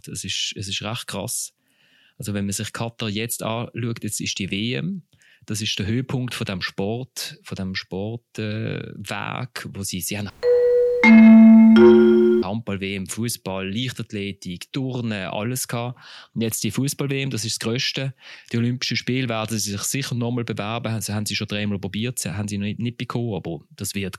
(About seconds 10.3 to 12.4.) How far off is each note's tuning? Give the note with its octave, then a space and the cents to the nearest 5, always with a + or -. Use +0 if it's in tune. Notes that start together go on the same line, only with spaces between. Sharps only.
B4 -20
A3 +25
F4 +35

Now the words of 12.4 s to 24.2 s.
Handball, WM, Fußball, Leichtathletik, Turnen, alles gehabt. Und jetzt die Fußball-WM, das ist das Größte. Die Olympischen Spiele werden sie sich sicher nochmal bewerben. Das haben sie schon dreimal probiert, haben sie noch nicht, nicht bekommen, aber das wird